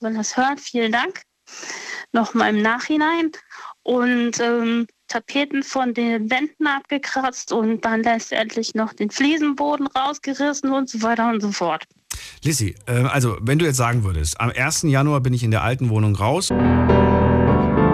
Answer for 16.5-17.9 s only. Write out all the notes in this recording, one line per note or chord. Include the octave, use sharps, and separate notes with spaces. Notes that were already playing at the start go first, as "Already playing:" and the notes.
Already playing: E1 G3 B3
E2 B2
E1 G3 B3
E2 B2
D2 G3 B3
D3 F3 A3